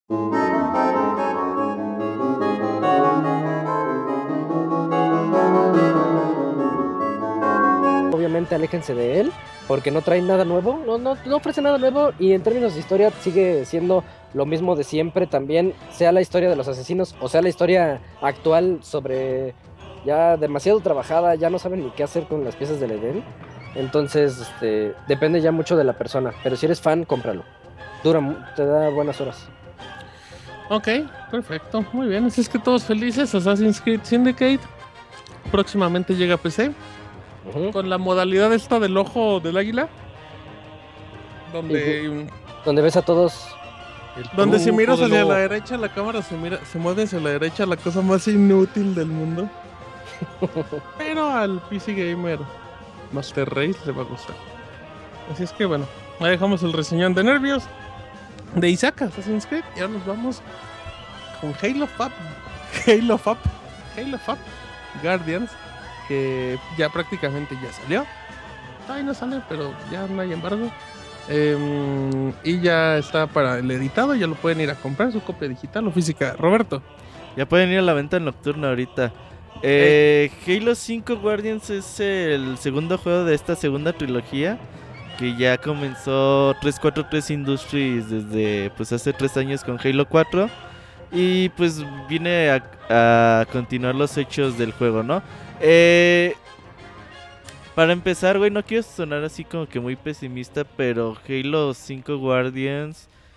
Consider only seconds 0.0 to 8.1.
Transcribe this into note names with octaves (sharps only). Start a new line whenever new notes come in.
A2 G#3
F#2 D#4 A4 D#5
E2 A3
F#2 C4 D#4 A4
G#2 G#3
F#2 D#4 A4 C#5 G#5
F#2 F#4
G#2 C#5 G#5
G#2 A3
A2 C#4 G#4 C#5
C3 C#4
G#2 G#4 D#5 G#5
A2 C4
D#3 F#4 C#5 F#5
C#3
D#3 C#4
G#4 D#5
E4
A4 C5
C3 E4
C#3 G#4 D#5
D#3 A3
E3 C#4 F#4
E3 C#4
E3 G#4 C#5 F#5
E3 G#3
F#3 C#4 E4 A4
F#3 A3
E3 C#4 G#4 C#5 E5
D#3 A3
E3
D#3 D#4 G#4
D#3
C#3 C#4
C3 F#4 A4 C#5
E2
F#2 F#4
G#2 C#5 E5
A2 A3
A2
G#2 C#4 F#4 C5
G#2
F#2 F#4
C#5 G#5